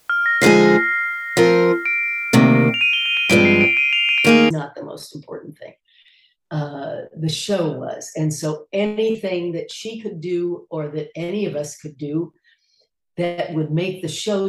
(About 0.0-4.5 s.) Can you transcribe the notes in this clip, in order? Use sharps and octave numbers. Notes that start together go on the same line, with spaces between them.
F6
A#6
D3 F3 G#3 D#4 G#4 C7
F3 C4 F4 A#4
D7
D2 C3 D#3 A#3
F7
D#7
G7
F7
D#7
G2 F3 G#3 C4 D7
C7
D7
D#7
F7
D#7
D7
D#3 A#3 D#4 G#4 D#7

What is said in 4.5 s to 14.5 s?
not the most important thing. Uh, the show was. And so anything that she could do or that any of us could do that would make the show